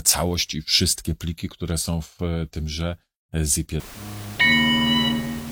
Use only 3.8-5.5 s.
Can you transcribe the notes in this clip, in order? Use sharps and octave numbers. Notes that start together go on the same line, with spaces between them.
G#2
D#2 C#3 B5 A#6 C#7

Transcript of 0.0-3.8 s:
całość i wszystkie pliki, które są w tymże zipie